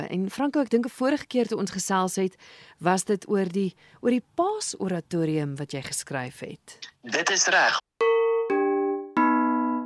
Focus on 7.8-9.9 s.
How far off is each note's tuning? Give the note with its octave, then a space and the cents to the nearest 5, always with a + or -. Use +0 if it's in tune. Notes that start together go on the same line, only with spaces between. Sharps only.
A#4 -35 F#5 +0 C#6 +10
D4 +0 G4 +5
B3 +0 D#4 +0 B5 +0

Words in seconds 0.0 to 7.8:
En Franco, ek dink 'n vorige keer toe ons gesels het, was dit oor die oor die Paas oratorium wat jy geskryf het. Dit is reg.